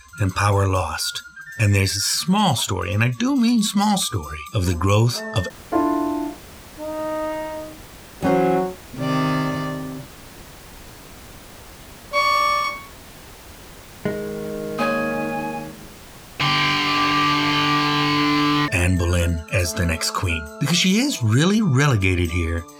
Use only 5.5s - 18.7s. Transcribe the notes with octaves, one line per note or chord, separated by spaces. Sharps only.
D4 E4 F4 A4
D#4
E3 F#3 C#4 C5
C3 D#3 D5
D5 C#6
D#3 G#3
A#3 C#5 G#5 G#6
D3 G4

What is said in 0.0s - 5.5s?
and power lost. And there's a small story, and I do mean small story, of the growth of